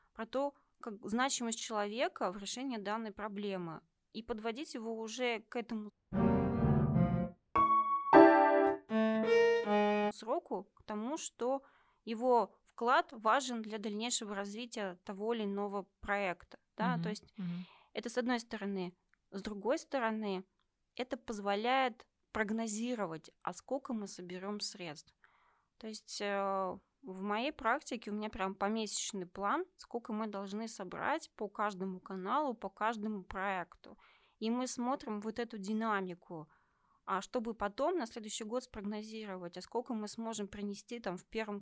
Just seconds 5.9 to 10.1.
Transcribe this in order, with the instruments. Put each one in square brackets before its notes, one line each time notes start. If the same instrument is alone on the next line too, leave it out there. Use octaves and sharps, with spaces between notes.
[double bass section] F1 D#2 F#3 G3 A#3 C4
F1 D2 A2 G3 B3
B1 F3
[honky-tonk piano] C#6
D4 E4 G4 A5
[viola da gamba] A3
A#4
G#3